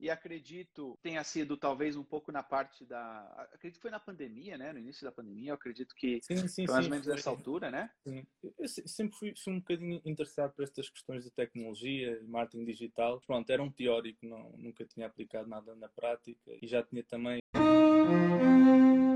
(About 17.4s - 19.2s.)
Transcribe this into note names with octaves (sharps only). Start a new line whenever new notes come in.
D#4
F3
C4